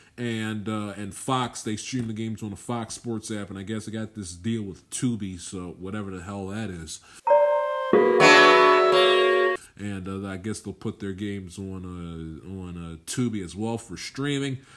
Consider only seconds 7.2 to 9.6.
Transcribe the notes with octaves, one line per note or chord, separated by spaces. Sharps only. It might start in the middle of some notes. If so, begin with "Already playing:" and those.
C5 D5 A#5
A#3 F#4 G#4 B4
F#3 B3 D4 G4 E5 C#6
A#3 C#5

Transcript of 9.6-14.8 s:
and uh, I guess they'll put their games on uh, on uh, Tubi as well for streaming.